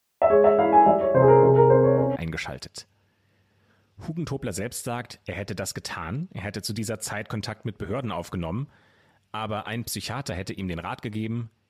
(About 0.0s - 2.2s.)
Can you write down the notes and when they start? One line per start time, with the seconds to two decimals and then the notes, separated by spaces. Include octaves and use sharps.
0.22 E5
0.30 G#3 C#5
0.44 E5
0.59 E4 F5
0.72 G#5
0.86 G3 E5
1.01 C#5
1.14 C3 C5
1.22 G#4
1.28 A#4
1.42 C3 G#4
1.56 A#4
1.70 C4 C5
1.84 C#5
1.96 C#4 C5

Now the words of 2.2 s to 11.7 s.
eingeschaltet? Hugentobler selbst sagt, er hätte das getan, er hätte zu dieser Zeit Kontakt mit Behörden aufgenommen, aber ein Psychiater hätte ihm den Rat gegeben,